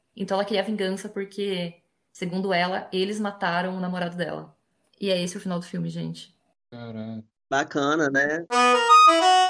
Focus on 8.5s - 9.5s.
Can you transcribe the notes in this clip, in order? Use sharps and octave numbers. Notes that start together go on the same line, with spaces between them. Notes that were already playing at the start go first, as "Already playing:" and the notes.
B3
A#4
D#6
E4
F#4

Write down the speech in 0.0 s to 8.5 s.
Então ela queria vingança porque, segundo ela, eles mataram o namorado dela. E é esse o final do filme, gente. Caralho. Bacana, né?